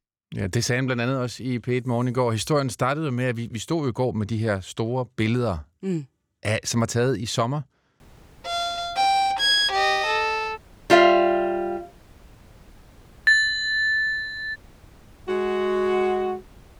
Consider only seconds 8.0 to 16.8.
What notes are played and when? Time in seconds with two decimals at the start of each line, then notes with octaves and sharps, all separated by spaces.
8.46 F5
8.96 G5
9.40 G#6
9.72 G4 D#5
10.06 A4
10.90 G3 F4 E5 F5
13.27 A6
15.29 G#3 F#4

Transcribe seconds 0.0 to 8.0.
Ja, det sagde han blandt andet også i P1 Morgen i går. Historien startede med, at vi, vi stod i går med de her store billeder, mm. af, som er taget i sommer